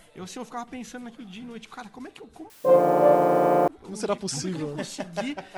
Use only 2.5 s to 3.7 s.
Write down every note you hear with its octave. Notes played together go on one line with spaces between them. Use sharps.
D#2 D3 F3 C5
D5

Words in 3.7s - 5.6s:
como será que- possível, Como né? é que eu consegui